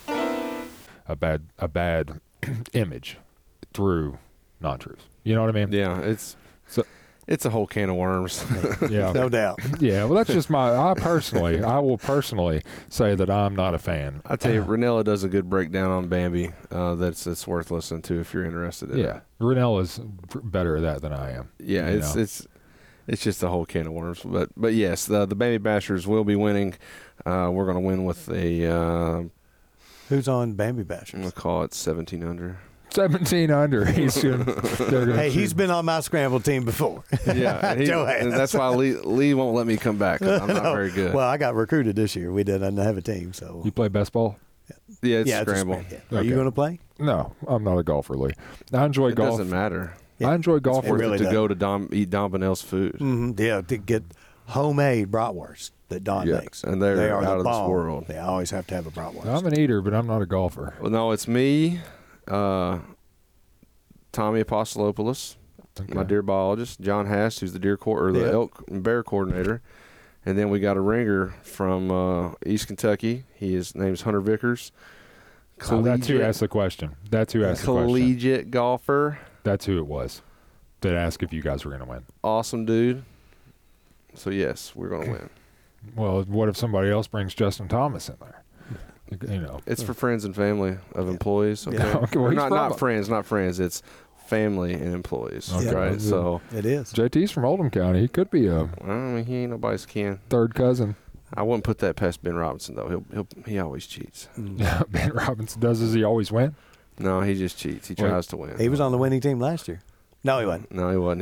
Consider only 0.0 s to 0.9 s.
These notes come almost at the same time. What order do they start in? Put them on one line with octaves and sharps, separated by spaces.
D4 A#4 B3 E4 C4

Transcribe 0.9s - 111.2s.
a bad a bad image through non-truths. You know what I mean? Yeah, it's So- it's a whole can of worms. Yeah. No doubt. Yeah, well, that's just my. I personally, I will personally say that I'm not a fan. I tell you, Rinella does a good breakdown on Bambi. Uh, that's it's worth listening to if you're interested in Yeah, it. Rinella is better at that than I am. Yeah, it's know. it's it's just a whole can of worms. But but yes, the the Bambi Bashers will be winning. Uh, we're going to win with a uh, Who's on Bambi Bashers? I'm gonna call it 17 under. 17 under. He's gonna, gonna Hey, shoot- he's been on my scramble team before. Yeah, he- Joe and that's why Lee Lee won't let me come back. 'cause I'm not very good. Well, I got recruited this year. We didn't have a team, so You play best ball? yeah, it's yeah, it's a scramble. scram- yeah. Are Okay. you going to play? No, I'm not a golfer, Lee. I enjoy golf. It golf. doesn't matter. I enjoy golf. It really it to does. go to Dom eat Don Bonnell's food. hmm Yeah, to get homemade bratwurst that Don Yeah, makes, and they're they are out the of this world. They always have to have a bratwurst. I'm an eater, but I'm not a golfer. Well, no, it's me, uh, Tommy Apostolopoulos, my Okay. deer biologist, John Hast, who's the deer co- or the Yeah. elk and bear coordinator, and then we got a ringer from uh, East Kentucky. He is name's Hunter Vickers. Oh, that's who asked the question. That's who asked the question. collegiate golfer, That's who it was that asked if you guys were going to win. awesome dude. So yes, we're gonna win. Well, what if somebody else brings Justin Thomas in there? You know, It's for friends and family of employees. Okay, Yeah. Okay, well, Or not from- not friends, not friends. It's family and employees. Okay. Right. So it is. JT's from Oldham County. He could be a I mean, he ain't nobody's kin. third cousin. I wouldn't put that past Ben Robinson though. He'll, he'll he always cheats. ben Robinson does as he always win. No, he just cheats. He Wait. tries to win. He was on the winning team last year. No, he wasn't. No, he wasn't.